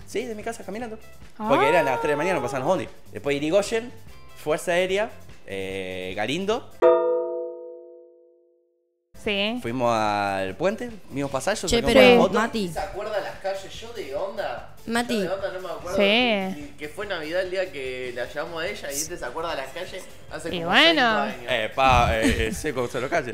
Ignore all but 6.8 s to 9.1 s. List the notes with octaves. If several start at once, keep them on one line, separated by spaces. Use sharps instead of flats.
F4 A4 B4 E5 A#5 D#6